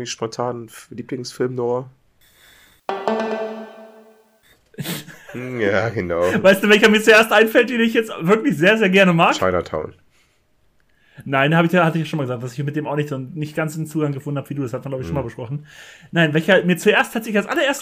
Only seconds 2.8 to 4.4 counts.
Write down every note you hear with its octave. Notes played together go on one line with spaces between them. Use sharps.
G3
A3
A3
A3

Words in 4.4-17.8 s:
ja, genau. Weißt du, welcher mir zuerst einfällt, den ich jetzt wirklich sehr, sehr gerne mag? Chinatown. Nein, hab ich, hatte ich ja schon mal gesagt, dass ich mit dem auch nicht, so, nicht ganz den Zugang gefunden habe wie du. Das hat man, glaube ich, schon mal mhm. besprochen. Nein, welcher mir zuerst tatsächlich als allererst